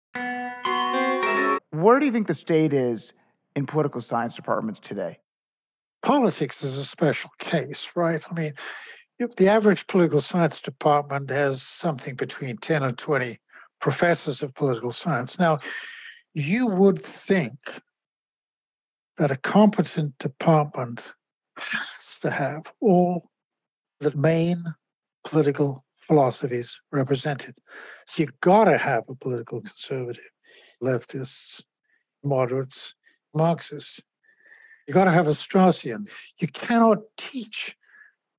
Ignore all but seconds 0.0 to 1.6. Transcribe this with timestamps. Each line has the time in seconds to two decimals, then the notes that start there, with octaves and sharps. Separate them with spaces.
0.15 B3
0.65 B3 F#4 B5 C6
0.93 C4 F#4
1.23 G#3 A#4 E5
1.35 C#4 A4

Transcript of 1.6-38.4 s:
Where do you think the state is in political science departments today? Politics is a special case, right? I mean, the average political science department has something between 10 and 20 professors of political science. Now, you would think that a competent department has to have all the main political philosophies represented. You got to have a political conservative leftists, moderates, Marxists. You got to have a Straussian. You cannot teach